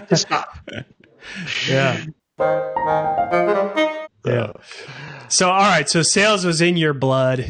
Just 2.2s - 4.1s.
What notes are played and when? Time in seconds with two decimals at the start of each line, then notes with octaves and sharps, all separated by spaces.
2.40 D#3 C5
2.76 A#5
2.86 D#3 G#5
3.04 G5
3.18 F5
3.31 F3 D#5
3.47 G#3
3.54 G3
3.76 D#4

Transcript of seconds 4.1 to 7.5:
Yeah. So all right, so sales was in your blood.